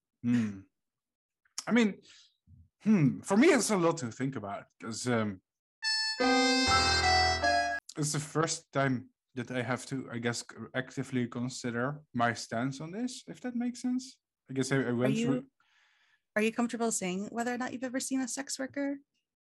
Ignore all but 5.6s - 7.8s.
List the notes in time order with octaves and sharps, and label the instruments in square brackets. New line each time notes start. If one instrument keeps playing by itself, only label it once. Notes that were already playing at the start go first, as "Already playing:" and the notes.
[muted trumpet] A5
[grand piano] B3 G5 [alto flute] C4 [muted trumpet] C5
[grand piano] E1 E6 [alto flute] G5
[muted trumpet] E5 [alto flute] F#5
[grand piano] D4 [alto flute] F5 [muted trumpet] G#5